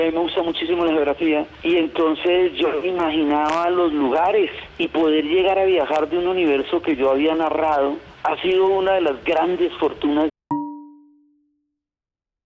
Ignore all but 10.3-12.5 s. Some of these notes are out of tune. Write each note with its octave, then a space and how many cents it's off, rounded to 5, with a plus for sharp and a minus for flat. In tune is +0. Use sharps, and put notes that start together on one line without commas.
D4 +0 A#5 +30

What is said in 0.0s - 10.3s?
mí me gusta muchísimo la geografía, y entonces yo imaginaba los lugares y poder llegar a viajar de un universo que yo había narrado ha sido una de las grandes fortunas